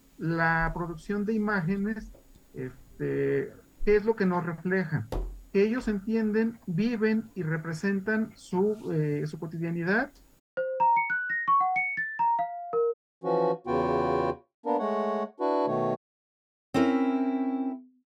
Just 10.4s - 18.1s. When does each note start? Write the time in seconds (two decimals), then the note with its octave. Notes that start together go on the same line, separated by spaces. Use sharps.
10.57 C5
10.80 A#5
10.96 C#7
11.10 F#6
11.30 A#6
11.48 C#6
11.60 F#5
11.76 C#7
11.97 A6
12.19 A#5
12.39 F5
12.73 A#4
13.24 E3 F3 C#4 F#4
13.67 E2 C#3 B3 F4 F#4 G5
14.66 A#3 B3 D4 A#4
14.79 G#3 A3 C#5 F#5
15.40 D4 E4 F#4 B4
15.67 B2 D#3 A3 C#5
16.74 C4 C#4 E4 A#4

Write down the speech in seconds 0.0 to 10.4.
la producción de imágenes, este, ¿qué es lo que nos refleja? Ellos entienden, viven y representan su, eh, su cotidianidad,